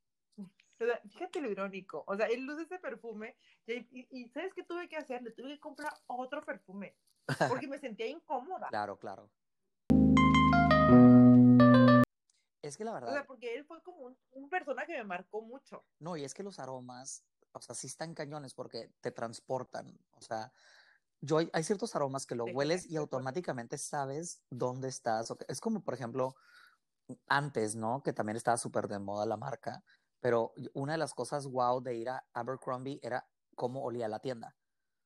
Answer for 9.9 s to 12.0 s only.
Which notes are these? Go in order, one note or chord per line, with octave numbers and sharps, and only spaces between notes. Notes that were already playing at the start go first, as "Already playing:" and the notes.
Already playing: D#2 D#3 G#3 C4
C6
C6
F5
D#5
B2 B3
D5
C5
D5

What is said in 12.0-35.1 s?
Es que la verdad. O sea, porque él fue como un, un personaje que me marcó mucho. No, y es que los aromas, o sea, sí están cañones porque te transportan. O sea, yo hay, ciertos aromas que lo hueles y automáticamente sabes dónde estás. Es como, por ejemplo, antes, ¿no? Que también estaba súper de moda la marca, pero una de las cosas wow de ir a Abercrombie era cómo olía la tienda,